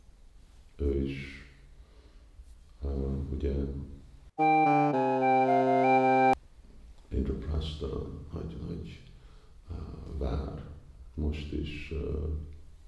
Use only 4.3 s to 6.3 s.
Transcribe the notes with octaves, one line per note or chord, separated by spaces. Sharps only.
D#3 G5
D3
C3 G#5
G5
F5
F5
G5
G5